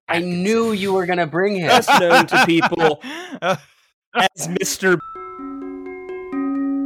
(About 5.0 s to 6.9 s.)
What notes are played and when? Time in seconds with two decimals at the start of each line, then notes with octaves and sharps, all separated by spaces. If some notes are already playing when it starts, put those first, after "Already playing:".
Already playing: E6
5.15 F#4
5.39 C#4
5.62 F#4
5.86 F#4
6.09 F#4
6.33 C#4
6.55 C#4